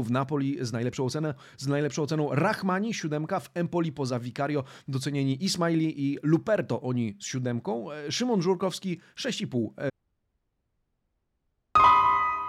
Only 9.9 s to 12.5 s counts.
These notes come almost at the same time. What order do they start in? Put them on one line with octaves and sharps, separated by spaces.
D#6 C6 B5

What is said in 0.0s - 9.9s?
W Napoli z najlepszą oceną, z najlepszą oceną Rahmani, siódemka, w Empoli poza Vicario docenieni Ismaili i Luperto, oni z siódemką, Szymon Żurkowski 6,5